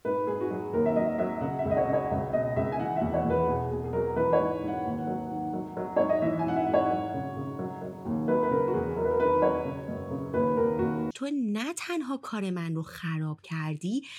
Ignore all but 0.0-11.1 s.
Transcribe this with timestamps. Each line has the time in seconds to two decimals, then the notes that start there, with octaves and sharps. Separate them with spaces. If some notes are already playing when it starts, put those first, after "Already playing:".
0.05 G#2 B4
0.27 G#2 G#4
0.41 F#4
0.51 F#3 G#4
0.73 D#2 A#4
0.85 E5
0.96 F#3 D#5
1.18 F#3 E5
1.41 C#3 F#5
1.59 E5
1.65 C#2
1.71 D#5
1.77 C#5
1.87 C#3
1.93 C#5
2.10 C#2 E5
2.33 B2 D#5
2.56 C#2 E5
2.72 G#5
2.79 E3 F#5
2.96 E5
3.01 E2
3.14 C#5
3.25 E2
3.30 B4
3.48 B2 G#4
3.71 B2 G#4
3.84 G#4
3.93 F#3 A#4
4.16 E3 B4
4.33 C#5
4.39 G#2
4.62 G#2
4.68 F#5
4.85 D#2
5.07 F#3
5.30 D#3
5.53 F#3
5.77 F#3
5.96 G#2 C#5
6.09 D#5
6.22 E3 E5
6.39 G#5
6.45 G#2 F#5
6.56 E5
6.68 G#2
6.74 C#5
6.90 F#3
7.14 C#3
7.36 C#3
7.59 F#3
7.82 F#3
8.05 D#2
8.28 F#3 B4
8.43 B4
8.50 C#3 A#4
8.68 F#4
8.74 E2 G#4
8.97 F#3 A#4
9.04 B4
9.11 A#4
9.20 D#3 B4
9.42 F#3 C#5
9.65 C#3
9.88 F#2
10.10 C#3
10.33 D#2 B4
10.57 D#2 A#4
10.79 D#2 F#4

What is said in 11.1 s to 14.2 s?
تو نه تنها کار من رو خراب کردی